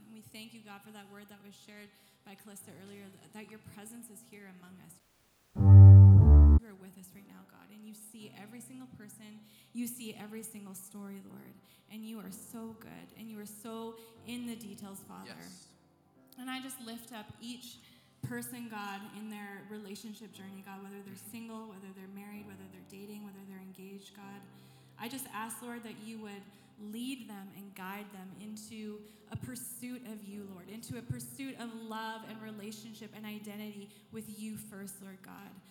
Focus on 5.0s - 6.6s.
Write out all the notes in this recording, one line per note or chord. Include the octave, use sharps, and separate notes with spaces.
G2
D2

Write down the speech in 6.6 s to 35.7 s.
You are with us right now, God. And you see every single person, you see every single story, Lord. And you are so good and you are so in the details, Father. Yes. And I just lift up each person, God, in their relationship journey, God, whether they're single, whether they're married, whether they're dating, whether they're engaged, God. I just ask, Lord, that you would lead them and guide them into a pursuit of you, Lord, into a pursuit of love and relationship and identity with you first, Lord God.